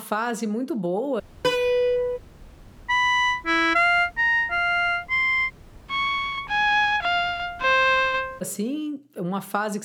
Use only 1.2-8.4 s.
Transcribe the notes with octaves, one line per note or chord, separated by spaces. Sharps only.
B4
B5
E4
F5
A#5
F5
C6
C#6
G#5
F5
C5